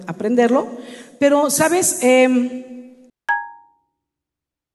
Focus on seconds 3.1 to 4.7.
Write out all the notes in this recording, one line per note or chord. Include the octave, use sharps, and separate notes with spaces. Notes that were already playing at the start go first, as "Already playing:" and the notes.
G#5 A#5 G#6